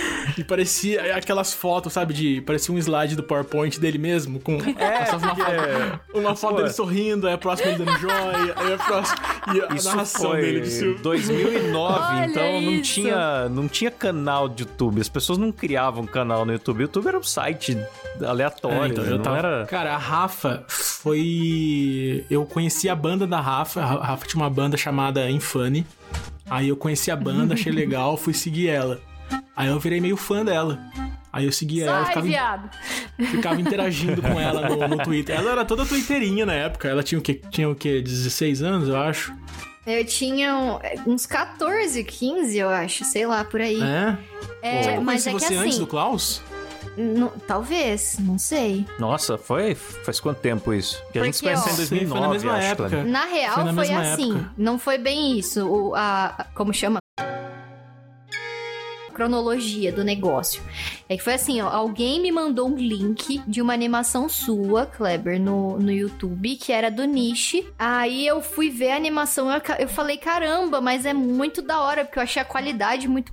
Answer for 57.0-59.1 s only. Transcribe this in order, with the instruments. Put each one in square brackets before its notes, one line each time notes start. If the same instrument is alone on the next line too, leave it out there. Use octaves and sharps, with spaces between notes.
[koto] B2 C#4 [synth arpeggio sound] G5 G6
[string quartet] G#4 A#4 [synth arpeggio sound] G#6 A6 C#7